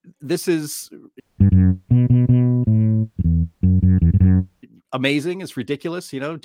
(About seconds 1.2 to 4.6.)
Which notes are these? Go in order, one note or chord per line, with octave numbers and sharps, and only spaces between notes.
G2
F#2
B2
B2
B2
A2
F#2
E2
F#2
F#2
E2
G2
F#2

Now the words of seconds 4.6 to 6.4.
amazing. It's ridiculous, you know.